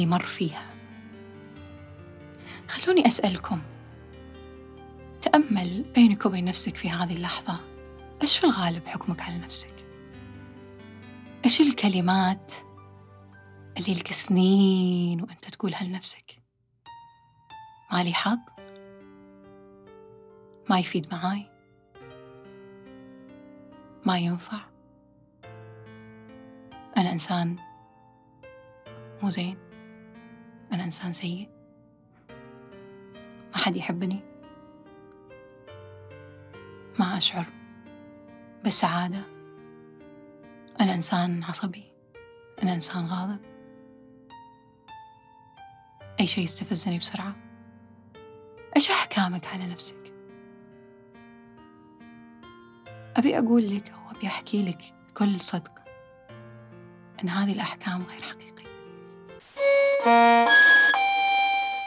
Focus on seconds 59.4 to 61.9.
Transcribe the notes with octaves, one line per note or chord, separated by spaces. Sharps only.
C#5
A#3
G#6
G5